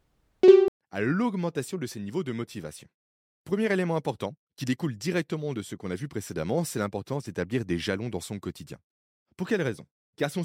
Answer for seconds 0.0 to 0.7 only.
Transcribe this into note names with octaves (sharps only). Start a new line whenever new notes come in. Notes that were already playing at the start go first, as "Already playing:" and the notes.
F#4
G4